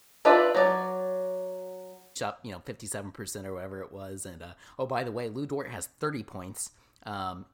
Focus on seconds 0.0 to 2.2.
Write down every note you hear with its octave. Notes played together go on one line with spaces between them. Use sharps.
D4 F4 B4 D5 E5
F#3 D5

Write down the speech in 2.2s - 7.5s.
shot you know fifty seven percent or whatever it was, and uh, oh by the way, Lou Dort has thirty points um,